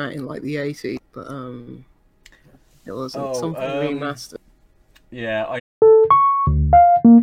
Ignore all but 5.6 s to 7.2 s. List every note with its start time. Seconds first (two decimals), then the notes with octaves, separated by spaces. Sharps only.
5.82 A4
6.11 C#6
6.47 D2
6.73 F5
7.05 A#3